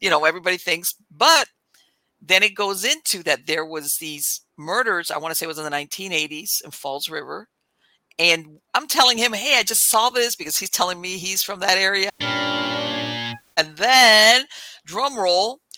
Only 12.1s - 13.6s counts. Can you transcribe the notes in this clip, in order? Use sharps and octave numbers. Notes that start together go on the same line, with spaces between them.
G2 A#2 C#4 D4 G5 B5 F6
G#5 G#6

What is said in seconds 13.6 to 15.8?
And then, drum roll,